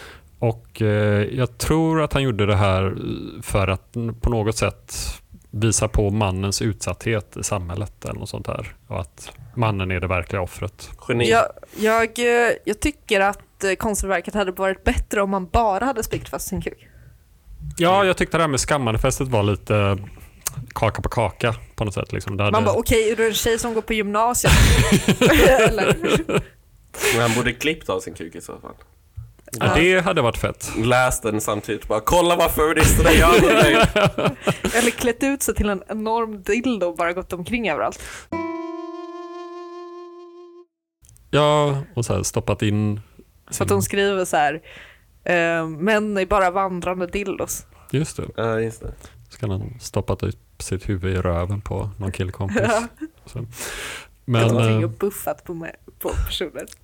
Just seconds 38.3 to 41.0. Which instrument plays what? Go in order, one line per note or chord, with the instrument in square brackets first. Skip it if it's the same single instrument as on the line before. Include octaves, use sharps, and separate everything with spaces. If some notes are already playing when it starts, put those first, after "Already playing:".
[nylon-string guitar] E4 [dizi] F4